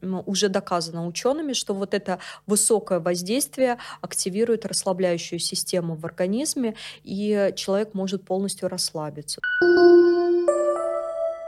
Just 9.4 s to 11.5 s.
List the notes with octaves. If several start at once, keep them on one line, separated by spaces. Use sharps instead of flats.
F#6
F4
F4
D5
E5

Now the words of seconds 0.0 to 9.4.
уже доказано учеными, что вот это высокое воздействие активирует расслабляющую систему в организме, и человек может полностью расслабиться.